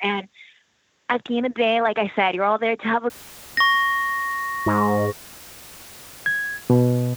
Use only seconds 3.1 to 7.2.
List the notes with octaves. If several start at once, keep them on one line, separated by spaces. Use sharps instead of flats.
C#6 A#6
G#2
G#6
B2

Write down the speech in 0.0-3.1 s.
And at the end of the day, like I said, you're all there to have a